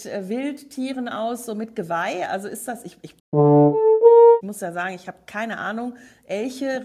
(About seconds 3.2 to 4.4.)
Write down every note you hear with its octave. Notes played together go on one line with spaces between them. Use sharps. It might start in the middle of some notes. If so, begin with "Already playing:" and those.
D3
A4
A#4